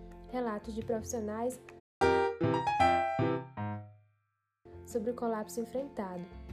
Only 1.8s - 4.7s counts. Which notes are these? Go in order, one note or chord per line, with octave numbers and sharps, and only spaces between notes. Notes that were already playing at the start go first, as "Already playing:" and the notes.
F2 G4 A#4
C3 E3
A#5
G#5
F2 E5 G5
C3 E3
G#2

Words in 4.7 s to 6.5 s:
sobre o colapso enfrentado.